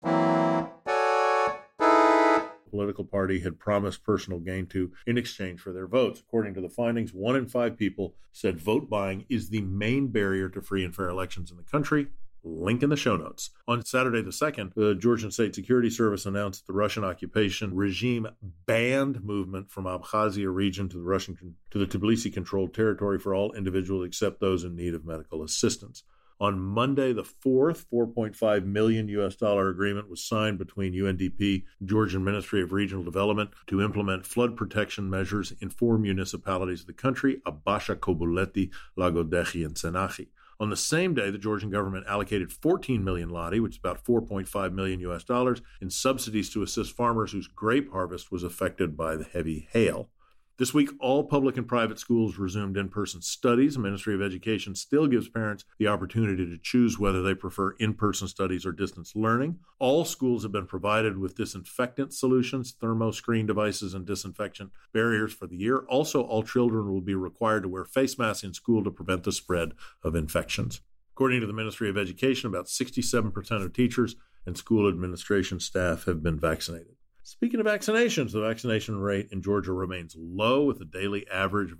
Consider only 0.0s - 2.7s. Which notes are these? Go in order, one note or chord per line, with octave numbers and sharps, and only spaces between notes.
E3 F#3 A#3 C4 E4
F#4 A4 C#5 D5 F#5 G#5
D#4 E4 G#4 A4 B4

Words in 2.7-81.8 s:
political party had promised personal gain to in exchange for their votes. According to the findings, one in five people said vote buying is the main barrier to free and fair elections in the country. Link in the show notes. On Saturday the 2nd, the Georgian State Security Service announced the Russian occupation regime banned movement from Abkhazia region to the Russian to the Tbilisi controlled territory for all individuals except those in need of medical assistance. On Monday, the fourth 4.5 million US dollar agreement was signed between UNDP, Georgian Ministry of Regional Development, to implement flood protection measures in four municipalities of the country, Abasha, Kobuleti, Lagodechi, and Senaki. On the same day, the Georgian government allocated 14 million lari, which is about 4.5 million US dollars, in subsidies to assist farmers whose grape harvest was affected by the heavy hail. This week, all public and private schools resumed in person studies. The Ministry of Education still gives parents the opportunity to choose whether they prefer in person studies or distance learning. All schools have been provided with disinfectant solutions, thermo screen devices, and disinfection barriers for the year. Also, all children will be required to wear face masks in school to prevent the spread of infections. According to the Ministry of Education, about 67% of teachers and school administration staff have been vaccinated. Speaking of vaccinations, the vaccination rate in Georgia remains low, with a daily average of